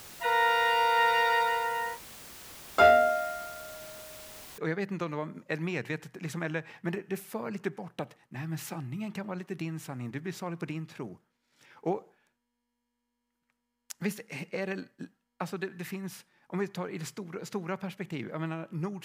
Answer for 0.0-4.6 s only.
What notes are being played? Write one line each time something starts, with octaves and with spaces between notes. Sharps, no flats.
A#4 B4 F5 A#5
D#5 F5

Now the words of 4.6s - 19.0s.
och jag vet inte om det var medvetet, liksom, eller, men det, det för lite bort att nej, men sanningen kan vara lite din sanning, du blir salig på din tro. Och Visst är det, alltså det, det finns, om vi tar i det stora, stora perspektivet, jag menar Nord